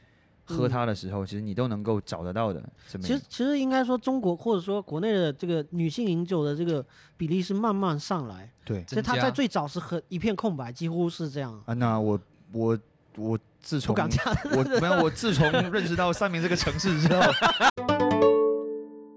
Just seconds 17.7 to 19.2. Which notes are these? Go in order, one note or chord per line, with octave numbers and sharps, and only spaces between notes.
B3
D4
B3
A3
C#5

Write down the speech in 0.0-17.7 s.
喝它的时候，其实你都能够找得到的其实其实应该说中国或者说国内的这个女性饮酒的这个比例是慢慢上来，对。所以它在最早是很一片空白，几乎是这样，啊，那我我我自从不敢讲。我没有，我自从认识到三明这个城市之后，